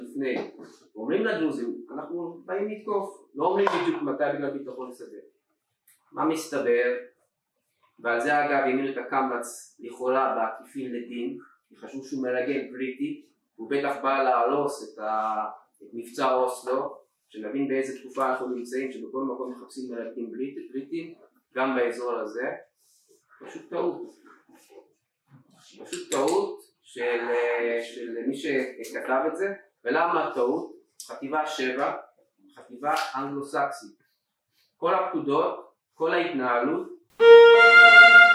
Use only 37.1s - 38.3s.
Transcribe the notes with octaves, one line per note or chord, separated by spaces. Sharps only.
A#4
F5